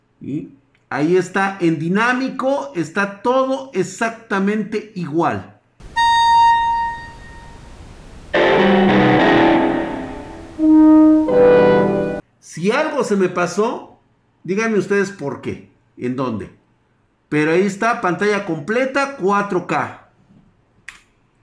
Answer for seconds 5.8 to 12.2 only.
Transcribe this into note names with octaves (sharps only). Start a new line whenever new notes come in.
A#5
F4 G4 A4 C5 D5
G3 F#4
C3 D#4 F#4 G#4 B4
C4 D4 E4 G#4 D#5 E5
D#4
B2 D3 E3 G3 B4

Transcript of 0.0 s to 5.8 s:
Ahí está, en dinámico está todo exactamente igual.